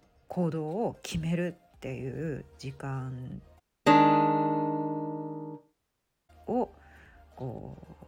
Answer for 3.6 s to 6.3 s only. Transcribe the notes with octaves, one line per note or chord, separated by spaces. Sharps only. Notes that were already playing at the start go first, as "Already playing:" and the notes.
D#3 G#3 D4